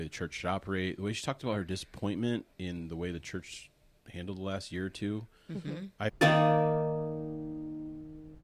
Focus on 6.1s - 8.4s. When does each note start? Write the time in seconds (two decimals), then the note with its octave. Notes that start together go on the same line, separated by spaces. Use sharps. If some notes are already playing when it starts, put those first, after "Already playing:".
6.21 D#3 A#3 D#4 D5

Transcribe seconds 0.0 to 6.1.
the church should operate, the way she talked about her disappointment in the way the church handled the last year or 2 Mm-hmm. I